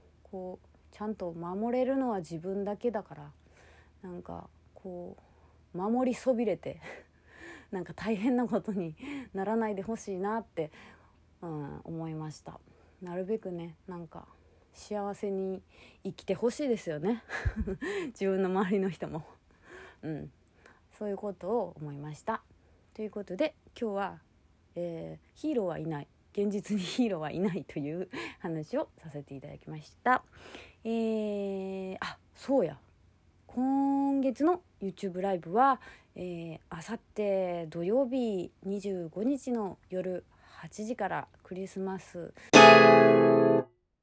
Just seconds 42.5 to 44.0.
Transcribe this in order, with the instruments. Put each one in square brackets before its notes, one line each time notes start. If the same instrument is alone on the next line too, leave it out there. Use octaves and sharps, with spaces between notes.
[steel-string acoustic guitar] C3 E3 A3 G#4 G#5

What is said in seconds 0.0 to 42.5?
こうちゃんと守れるのは自分だけだからなんかこう守りそびれてなんか大変なことにならないでほしいなって、うん、思いました。なるべくねなんか幸せに生きてほしいですよね。自分の周りの人も。うん。そういうことを思いました。ということで今日は、えー、ヒーローはいない。現実にヒーローはいないという話をさせていただきましたえー、あそうや 今月の YouTube ライブは、あさって土曜日25日の夜 8時からクリスマス